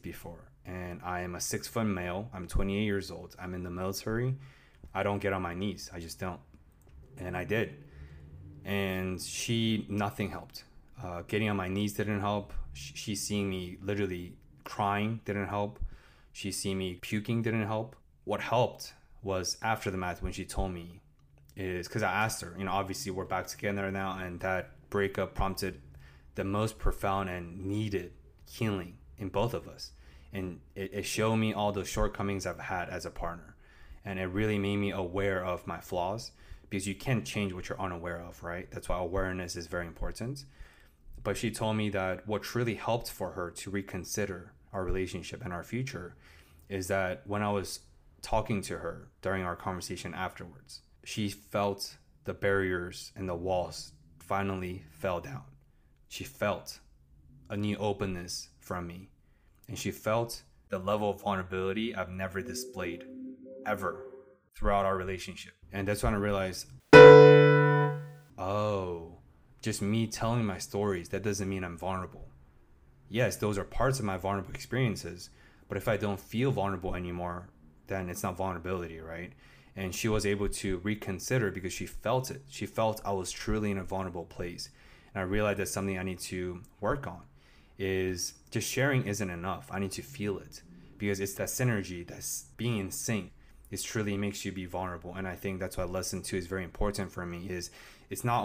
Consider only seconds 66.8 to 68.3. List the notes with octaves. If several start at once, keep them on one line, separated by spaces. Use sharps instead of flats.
D3 B4